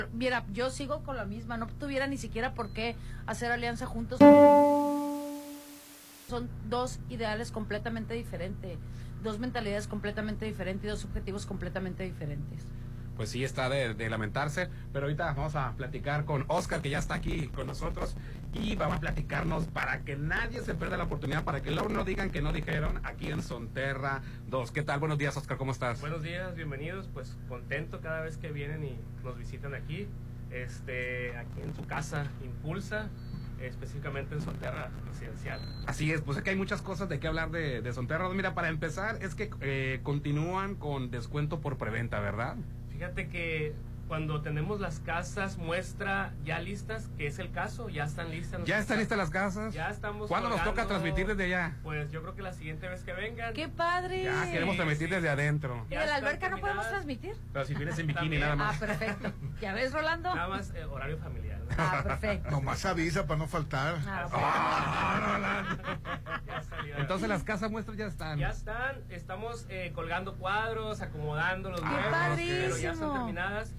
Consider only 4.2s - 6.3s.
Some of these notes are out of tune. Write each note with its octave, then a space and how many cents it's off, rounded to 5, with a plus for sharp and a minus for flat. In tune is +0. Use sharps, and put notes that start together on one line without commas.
D4 -25